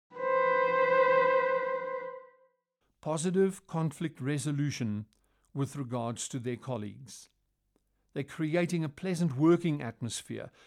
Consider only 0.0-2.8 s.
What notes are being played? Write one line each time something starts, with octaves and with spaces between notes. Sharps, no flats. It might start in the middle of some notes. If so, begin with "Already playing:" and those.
B4 C5